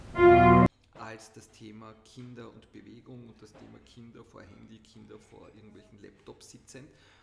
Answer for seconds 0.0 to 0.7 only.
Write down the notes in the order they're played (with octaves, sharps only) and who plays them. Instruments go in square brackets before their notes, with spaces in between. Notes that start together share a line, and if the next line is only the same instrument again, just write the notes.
[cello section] E2 B2 F#3 F4